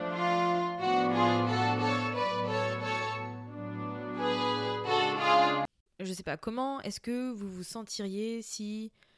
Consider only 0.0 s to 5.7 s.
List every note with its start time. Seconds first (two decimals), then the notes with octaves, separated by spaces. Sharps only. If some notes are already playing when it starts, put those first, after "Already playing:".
Already playing: F3 A3 D4
0.12 F4
0.79 A2 F3 B3 D4 F#4
1.13 F4 G#4
1.48 F#4 A4
1.81 A4 C#5
2.15 A2 F#3 B3 B4 D5
2.48 A4 C#5
2.82 A4 C#5
3.50 A2 F#3 B3 D4
4.18 G#4 B4
4.86 C#3 G#3 D4 F#4 A4
5.19 F4 G#4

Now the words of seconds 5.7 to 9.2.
Je sais pas, comment est-ce que vous vous sentiriez si